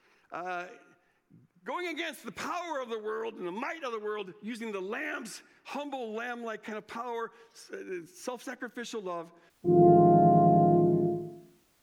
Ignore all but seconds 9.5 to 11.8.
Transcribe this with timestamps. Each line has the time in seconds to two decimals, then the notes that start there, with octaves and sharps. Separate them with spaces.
9.66 A1 D#3 F3 G#3 A3 F4